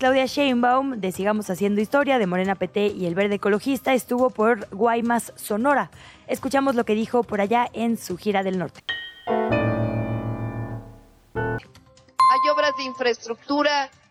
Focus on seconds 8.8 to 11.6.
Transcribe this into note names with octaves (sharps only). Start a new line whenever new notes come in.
A#6 F#7 G7
A3 F#4 B4 F5
D#1 A2 D#4 D5 D#7
D#1 A4 F#6